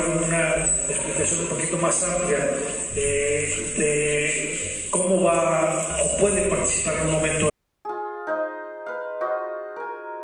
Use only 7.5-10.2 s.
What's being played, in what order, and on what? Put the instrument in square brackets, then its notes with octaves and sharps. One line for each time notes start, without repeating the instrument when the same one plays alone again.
[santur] F4 G#4
D#4 C5 D#5
B4 F5
F4 F#4 C5 D#5
A#4 G#5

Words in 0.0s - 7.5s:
una explicación un poquito más amplia de cómo va o puede participar en un momento